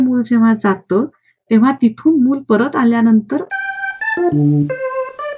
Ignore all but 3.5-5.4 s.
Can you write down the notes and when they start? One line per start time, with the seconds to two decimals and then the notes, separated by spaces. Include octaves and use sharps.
3.51 G5
4.01 A5
4.17 F4
4.32 D3
4.70 C5
5.19 D5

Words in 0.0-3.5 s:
मूल जेव्हा जातं तेव्हा तिथून मूल परत आल्यानंतर